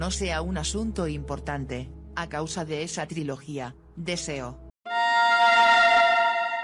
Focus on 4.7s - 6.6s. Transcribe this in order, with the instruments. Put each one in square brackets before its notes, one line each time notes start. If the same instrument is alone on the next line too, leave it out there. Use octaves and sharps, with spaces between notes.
[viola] F5 A#5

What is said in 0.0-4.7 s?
no sea un asunto importante, a causa de esa trilogía, deseo,